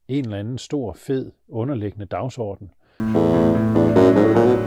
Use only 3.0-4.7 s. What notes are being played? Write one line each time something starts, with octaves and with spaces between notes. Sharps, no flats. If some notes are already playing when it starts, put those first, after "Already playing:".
Already playing: A2
E2 A3
A2
A2
E2 D4
F#2 F#3
G#2 F#3
A2
A#2 F#3
B2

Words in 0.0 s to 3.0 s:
en eller anden stor, fed, underliggende dagsorden,